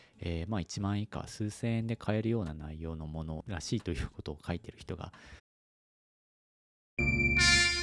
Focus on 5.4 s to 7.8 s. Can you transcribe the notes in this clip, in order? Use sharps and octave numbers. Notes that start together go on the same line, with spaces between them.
E1 C#2 A#2 D7
F4